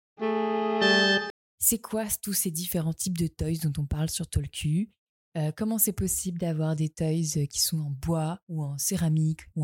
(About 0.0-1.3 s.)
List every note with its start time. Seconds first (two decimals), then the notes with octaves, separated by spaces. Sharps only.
0.21 A3 G#4
0.82 G3 A5 G6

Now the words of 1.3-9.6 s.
C'est quoi tous ces différents types de toys dont on parle sur Talku euh, Comment c'est possible d'avoir des toys qui sont en bois ou en céramique ou